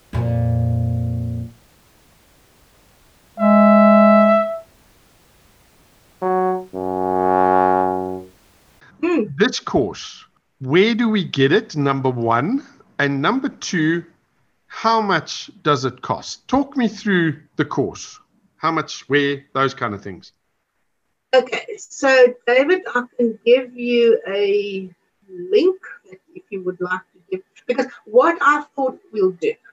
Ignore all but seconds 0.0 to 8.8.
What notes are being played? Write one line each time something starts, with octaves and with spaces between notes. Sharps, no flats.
F2 A#2
G#3 E5
F#3
F#2